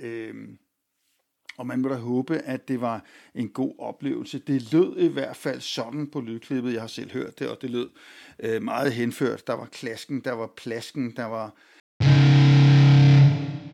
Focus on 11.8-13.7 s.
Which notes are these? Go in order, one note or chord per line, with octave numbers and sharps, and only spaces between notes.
C#3 D#4